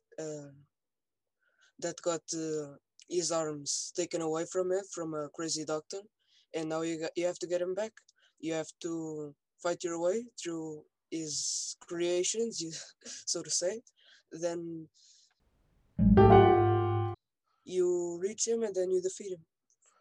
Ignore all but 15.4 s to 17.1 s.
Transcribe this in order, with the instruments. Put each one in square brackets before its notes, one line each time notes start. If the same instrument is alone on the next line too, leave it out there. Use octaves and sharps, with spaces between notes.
[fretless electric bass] A1 F#3 G#3
[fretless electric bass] G#2 [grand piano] A3 G4
[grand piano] F4 G4 F#5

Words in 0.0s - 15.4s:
uh, that got uh, his arms taken away from him from a crazy doctor, and now you got, you have to get him back. You have to fight your way through his creations, you, so to say. Then